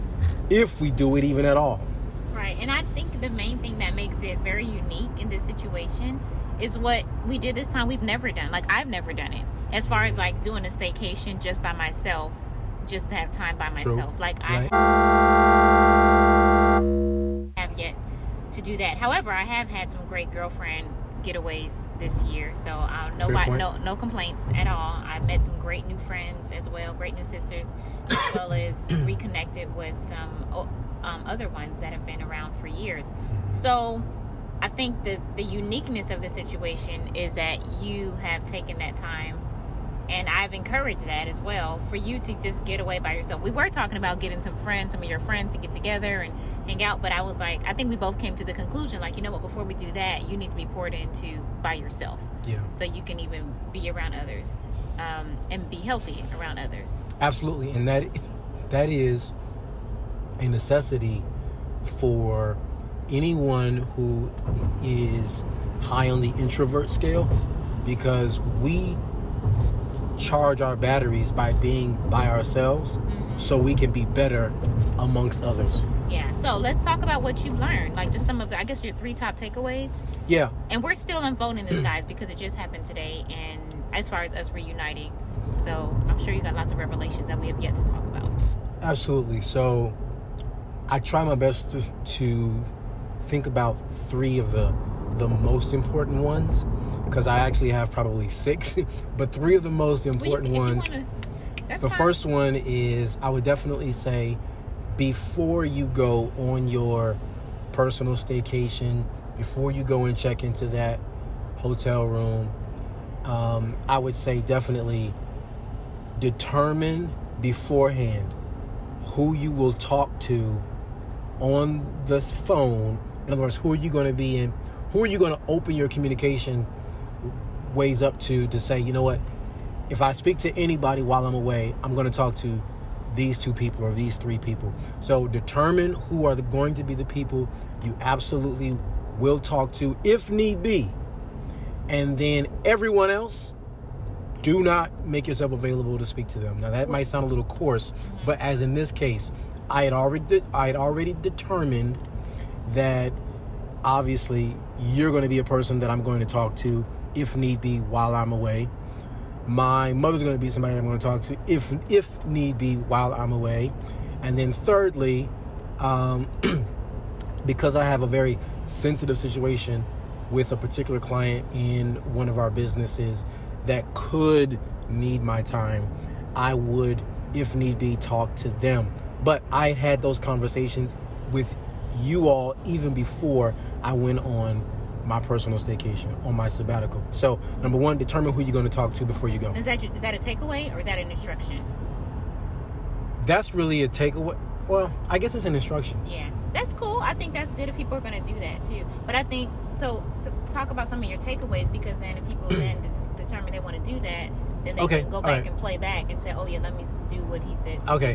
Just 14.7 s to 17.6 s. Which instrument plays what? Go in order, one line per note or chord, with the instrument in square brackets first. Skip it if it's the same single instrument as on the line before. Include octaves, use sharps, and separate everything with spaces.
[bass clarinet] C#2 [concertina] A3 G4 F5